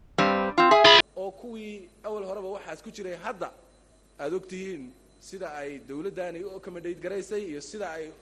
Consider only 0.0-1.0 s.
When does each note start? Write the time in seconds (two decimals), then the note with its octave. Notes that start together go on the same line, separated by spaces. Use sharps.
0.18 G2 G3 C4
0.58 C4 F4
0.71 G#4 E5 G#5
0.85 F4 G#4 B5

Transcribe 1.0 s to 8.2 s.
oo kuwii awal horeba waxaas ku jiray hadda aada og tihiin sida ay dawladdaani u accommodate garaysay iyo sida ay